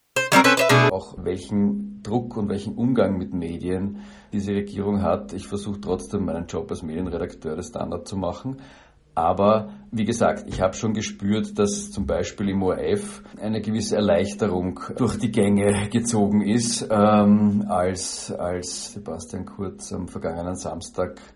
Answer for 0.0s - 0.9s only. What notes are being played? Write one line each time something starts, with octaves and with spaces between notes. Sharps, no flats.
C5
F#3 G3 C4 A#4
C4 C#4 A4 B4
B4 C5 E5
B2 A3 D4 G#4